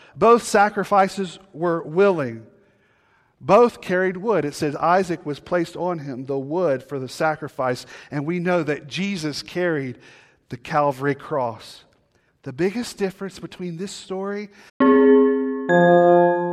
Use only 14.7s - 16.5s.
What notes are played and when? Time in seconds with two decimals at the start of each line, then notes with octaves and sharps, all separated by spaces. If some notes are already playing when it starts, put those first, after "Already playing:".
14.80 C4 G#4
15.69 F3 G#6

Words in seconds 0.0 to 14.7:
Both sacrifices were willing. Both carried wood. It says Isaac was placed on him the wood for the sacrifice, and we know that Jesus carried the Calvary cross. The biggest difference between this story